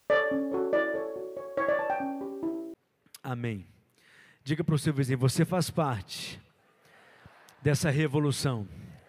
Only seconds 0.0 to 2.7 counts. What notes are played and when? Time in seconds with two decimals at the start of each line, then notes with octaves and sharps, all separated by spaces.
0.10 A4 C#5 D5
0.31 C#4
0.52 F#4 A4 C#5
0.73 E4 D5
0.94 A4 C#5
1.16 F#4
1.37 C#5
1.57 E4 C#5
1.68 D5
1.79 B4 A5
1.90 G5
2.00 C#4
2.21 G4 C#5
2.43 E4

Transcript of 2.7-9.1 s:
Amém. Diga para o seu vizinho: você faz parte dessa revolução.